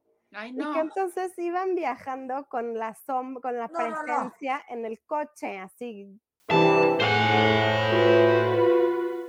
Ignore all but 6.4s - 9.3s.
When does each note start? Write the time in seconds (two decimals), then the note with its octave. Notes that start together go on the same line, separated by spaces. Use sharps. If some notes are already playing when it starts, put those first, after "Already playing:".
6.51 G2 C3 E3 G4 A5
7.00 A2 G#4 C5 F#5 G#5
7.91 F4 F#4 B4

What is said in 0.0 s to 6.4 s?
Ay, y que no. entonces iban viajando con la som- con la No, no, no. presencia en el coche, así,